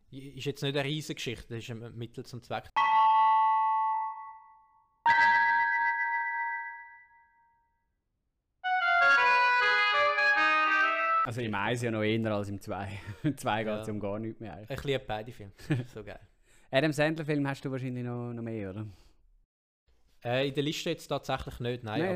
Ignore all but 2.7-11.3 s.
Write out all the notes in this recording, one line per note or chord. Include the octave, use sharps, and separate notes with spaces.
A5 A#5 C#6 B6
A#5 G6 G#6 B6
F#5
F5
C#5
B4
G#4
D5
G#5
D#4
G4
E5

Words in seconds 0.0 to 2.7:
ist jetzt nicht eine riesige Geschichte, das ist ein Mittel zum Zweck.